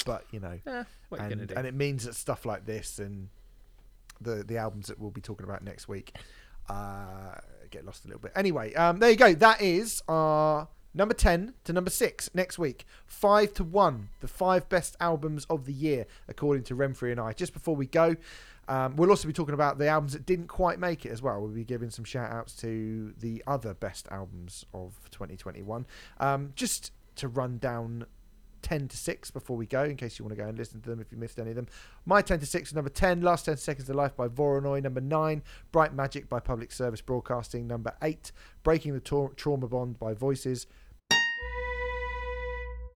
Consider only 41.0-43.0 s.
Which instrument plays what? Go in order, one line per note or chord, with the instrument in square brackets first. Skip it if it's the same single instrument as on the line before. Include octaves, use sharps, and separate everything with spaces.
[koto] A#5
[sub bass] A#1 [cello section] B4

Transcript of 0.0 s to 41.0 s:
But you know, eh, and, and it means that stuff like this and the the albums that we'll be talking about next week uh, get lost a little bit. Anyway, um, there you go. That is our number ten to number six next week. Five to one, the five best albums of the year according to Remfry and I. Just before we go. Um, we'll also be talking about the albums that didn't quite make it as well. We'll be giving some shout outs to the other best albums of 2021. Um, just to run down 10 to 6 before we go, in case you want to go and listen to them if you missed any of them. My 10 to 6 is number 10, Last 10 Seconds of Life by Voronoi. Number 9, Bright Magic by Public Service Broadcasting. Number 8, Breaking the Tra- Trauma Bond by Voices.